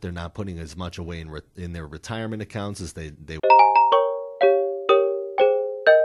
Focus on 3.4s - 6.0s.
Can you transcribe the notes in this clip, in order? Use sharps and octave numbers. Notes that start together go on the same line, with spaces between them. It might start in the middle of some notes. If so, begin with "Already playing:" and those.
G4 C5 D#5
A#5
G#5
A#5
A#4 C#5 G5 C#6
G4 C#5 F5
G4 A#4 C#5 G5 D#6
G#4 C5 G5
A#4 D#5 G5 G6